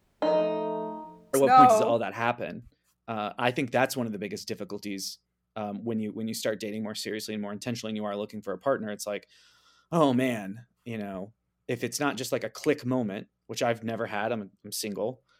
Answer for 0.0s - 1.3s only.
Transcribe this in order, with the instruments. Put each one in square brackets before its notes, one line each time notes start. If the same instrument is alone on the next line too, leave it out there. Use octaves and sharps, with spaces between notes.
[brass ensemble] F3 A3 [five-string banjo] D#4